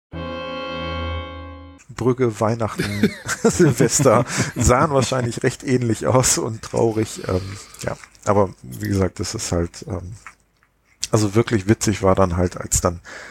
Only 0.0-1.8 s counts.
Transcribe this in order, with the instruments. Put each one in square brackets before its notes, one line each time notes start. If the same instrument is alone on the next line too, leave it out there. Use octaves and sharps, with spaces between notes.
[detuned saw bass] E2 [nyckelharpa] C#4 C5